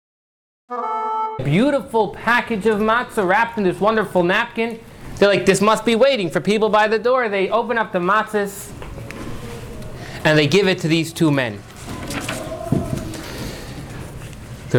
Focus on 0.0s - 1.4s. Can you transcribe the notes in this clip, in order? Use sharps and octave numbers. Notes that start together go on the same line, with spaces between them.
B3
A#3
A4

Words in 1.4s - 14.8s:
beautiful package of matzah wrapped in this wonderful napkin. They're like, this must be waiting for people by the door. They open up the matzahs and they give it to these two men. The